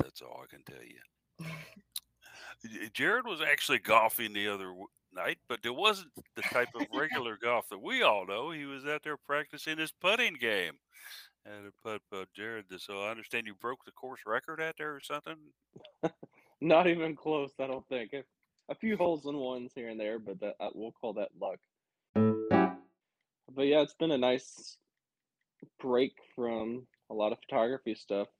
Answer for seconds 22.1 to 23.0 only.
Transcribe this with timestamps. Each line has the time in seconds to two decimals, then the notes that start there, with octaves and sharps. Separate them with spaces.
22.16 A2
22.51 F#3 C#4 E4 G4